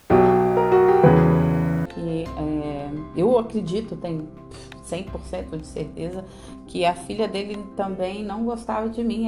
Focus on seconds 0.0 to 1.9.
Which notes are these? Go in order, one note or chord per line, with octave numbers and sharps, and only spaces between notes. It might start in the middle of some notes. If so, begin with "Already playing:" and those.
B1 B2 F#3 G4
A#4
F#4
G4
E2 C#3 E3 B4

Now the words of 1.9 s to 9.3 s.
que, é, eu acredito, tem 100% de certeza que a filha dele também não gostava de mim.